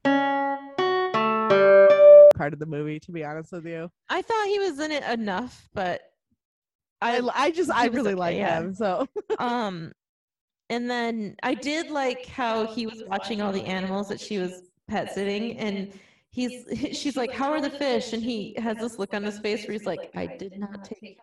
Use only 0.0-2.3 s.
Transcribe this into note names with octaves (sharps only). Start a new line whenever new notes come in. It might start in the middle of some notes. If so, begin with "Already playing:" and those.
C#4
F#4
A3
G3
D5